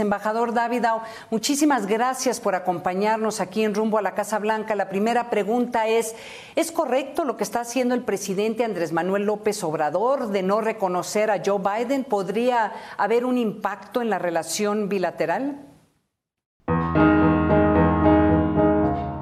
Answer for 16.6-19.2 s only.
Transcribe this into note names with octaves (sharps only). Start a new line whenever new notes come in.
E2
D#3 G#3 D#4
E2
D#3 G#3 D#4
E2
D#3 G#3 D#4
E2
D#3 G#3 D#4
C#2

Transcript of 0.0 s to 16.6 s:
Embajador Davidow, muchísimas gracias gracias por acompañarnos aquí en Rumbo a la Casa Blanca. La primera pregunta es, ¿es correcto lo que está haciendo el presidente Andrés Manuel López Obrador de no reconocer a Joe Biden? ¿Podría haber un impacto en la relación bilateral?